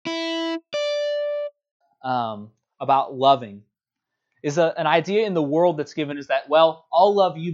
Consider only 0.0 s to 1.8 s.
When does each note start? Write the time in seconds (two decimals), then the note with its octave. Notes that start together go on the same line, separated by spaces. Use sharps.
0.07 E4
0.74 D5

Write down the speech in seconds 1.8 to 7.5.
um, about loving is a, an idea in the world that's given is that well, I'll love you